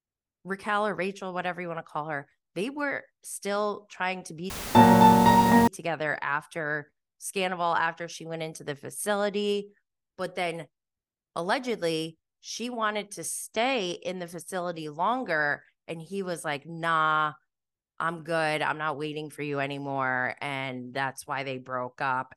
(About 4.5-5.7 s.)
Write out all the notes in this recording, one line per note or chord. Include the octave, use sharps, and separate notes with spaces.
A#2 F#3 A#3 A5
A5
A#5
A#3 A#5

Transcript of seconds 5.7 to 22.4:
together after Scandoval, after she went into the facility. But then allegedly, she wanted to stay in the facility longer. And he was like, nah, I'm good. I'm not waiting for you anymore. And that's why they broke up.